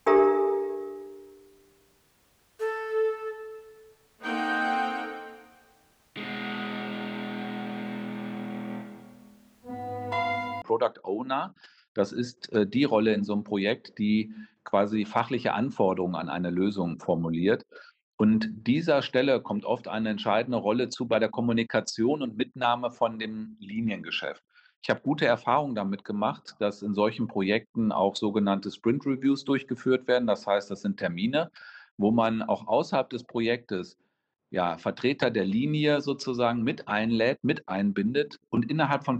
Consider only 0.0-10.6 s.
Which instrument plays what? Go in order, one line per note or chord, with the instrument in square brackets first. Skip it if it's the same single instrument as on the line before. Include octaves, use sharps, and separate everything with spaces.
[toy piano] D4 G4 A4 A#4 E5 A#5
[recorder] A4
[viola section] A#3 C4 D#4 A4 F#5 G5
[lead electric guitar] B2 G#3
[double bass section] G#2 B3
[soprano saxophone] F5 [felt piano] B5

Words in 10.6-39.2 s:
Product Owner, das ist äh, die Rolle in so einem Projekt, die quasi fachliche Anforderungen an eine Lösung formuliert. Und dieser Stelle kommt oft eine entscheidende Rolle zu bei der Kommunikation und Mitnahme von dem Liniengeschäft. Ich habe gute Erfahrungen damit gemacht, dass in solchen Projekten auch sogenannte Sprint Reviews durchgeführt werden. Das heißt, das sind Termine, wo man auch außerhalb des Projektes ja, Vertreter der Linie sozusagen mit einlädt, mit einbindet und innerhalb von